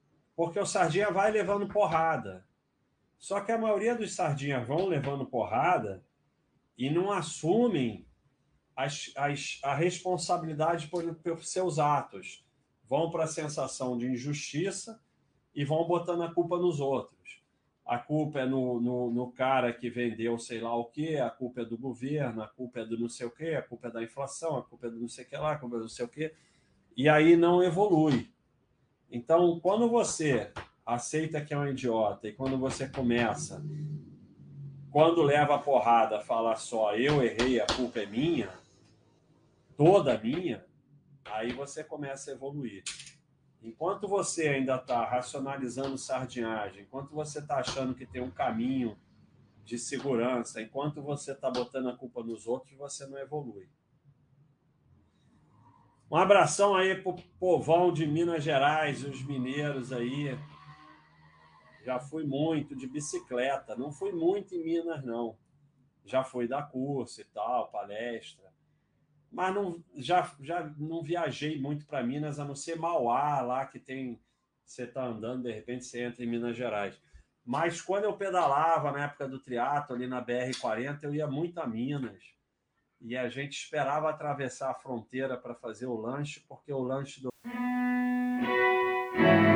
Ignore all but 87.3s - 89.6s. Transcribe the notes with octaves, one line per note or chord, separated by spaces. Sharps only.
B3
F#4 B4
G#2 C#3 E3 A3 E4 F#4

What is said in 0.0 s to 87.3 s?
porque o Sardinha vai levando porrada. Só que a maioria dos Sardinhas vão levando porrada e não assumem as, as, a responsabilidade por, por seus atos. Vão para a sensação de injustiça e vão botando a culpa nos outros. A culpa é no, no, no, cara que vendeu sei lá o quê, a culpa é do governo, a culpa é do não sei o quê, a culpa é da inflação, a culpa é do não sei o que lá, a culpa é do não sei o quê. E aí não evolui. Então, quando você aceita que é um idiota e quando você começa, quando leva a porrada, fala só eu errei, a culpa é minha, toda minha, aí você começa a evoluir. Enquanto você ainda está racionalizando sardinhagem, enquanto você está achando que tem um caminho de segurança, enquanto você está botando a culpa nos outros, você não evolui. Um abração aí pro povão de Minas Gerais, os mineiros aí. Já fui muito de bicicleta, não fui muito em Minas, não. Já fui dar curso e tal, palestra. Mas não, já, já não viajei muito para Minas, a não ser Mauá, lá que tem. Você está andando, de repente você entra em Minas Gerais. Mas quando eu pedalava na época do triatlo ali na BR-40, eu ia muito a Minas e a gente esperava atravessar a fronteira para fazer o lanche, porque o lanche do